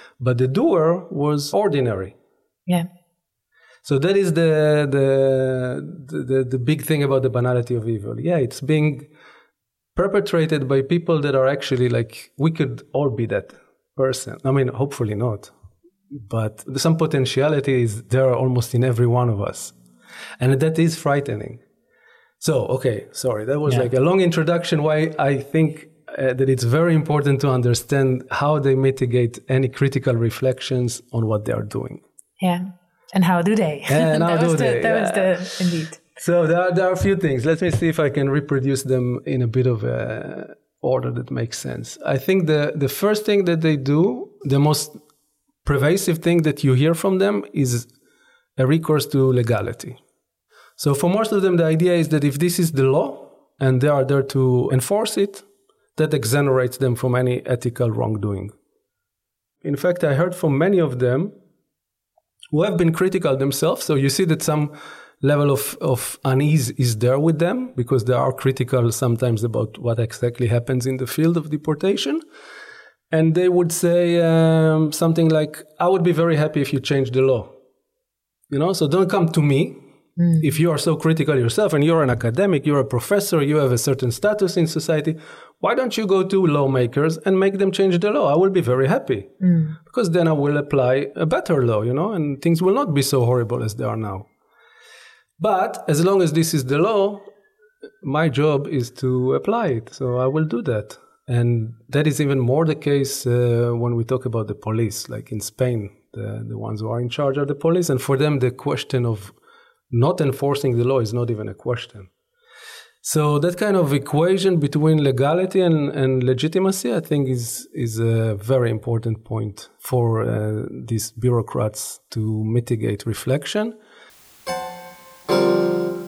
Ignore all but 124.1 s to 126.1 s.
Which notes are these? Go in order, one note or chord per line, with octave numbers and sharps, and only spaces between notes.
C5 F#5 A5
D3 F3 G3 C4 A#4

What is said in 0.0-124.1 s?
but the doer was ordinary. Yeah. So that is the, the, the, the big thing about the banality of evil. Yeah, it's being perpetrated by people that are actually like, we could all be that person. I mean, hopefully not, but some potentiality is there almost in every one of us. And that is frightening. So, okay, sorry, that was yeah. like a long introduction why I think uh, that it's very important to understand how they mitigate any critical reflections on what they are doing. Yeah. And how do they? And how do the, they? That yeah. was the, indeed. So there are, there are a few things. Let me see if I can reproduce them in a bit of a order that makes sense. I think the, the first thing that they do, the most pervasive thing that you hear from them is a recourse to legality. So for most of them, the idea is that if this is the law and they are there to enforce it, that exonerates them from any ethical wrongdoing. In fact, I heard from many of them who have been critical themselves. So you see that some level of, of unease is there with them because they are critical sometimes about what exactly happens in the field of deportation. And they would say um, something like, I would be very happy if you change the law. You know, so don't come to me Mm. If you are so critical yourself and you're an academic, you're a professor, you have a certain status in society, why don't you go to lawmakers and make them change the law? I will be very happy mm. because then I will apply a better law, you know, and things will not be so horrible as they are now. But as long as this is the law, my job is to apply it. So I will do that. And that is even more the case uh, when we talk about the police, like in Spain, the, the ones who are in charge are the police. And for them, the question of not enforcing the law is not even a question. So that kind of equation between legality and, and legitimacy, I think, is is a very important point for uh, these bureaucrats to mitigate reflection,